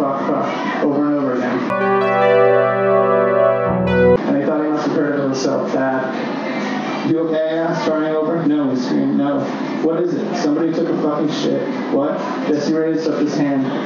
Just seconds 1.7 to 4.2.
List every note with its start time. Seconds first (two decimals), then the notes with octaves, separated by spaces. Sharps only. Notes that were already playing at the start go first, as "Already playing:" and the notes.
Already playing: B2 G3 B4 C#5 D5
1.80 G4
2.01 E5
2.21 D5
3.65 E2 B2 F#3
3.87 B4